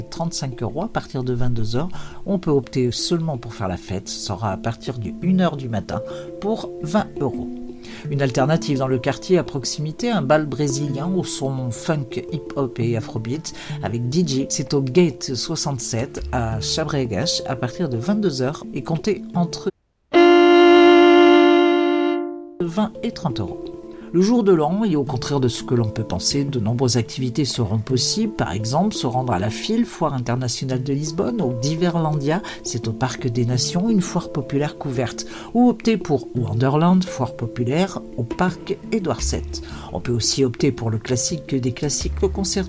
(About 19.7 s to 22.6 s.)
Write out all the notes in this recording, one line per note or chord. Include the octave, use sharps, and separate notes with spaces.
D4 F4